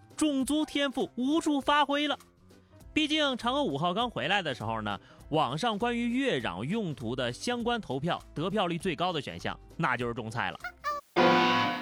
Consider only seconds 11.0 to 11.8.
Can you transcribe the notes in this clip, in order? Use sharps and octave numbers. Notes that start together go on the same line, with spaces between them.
F3 B3 D4 F5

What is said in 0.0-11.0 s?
种族天赋无处发挥了。毕竟嫦娥五号刚回来的时候呢。网上关于月壤用途的相关投票得票率最高的选项，那就是种菜了。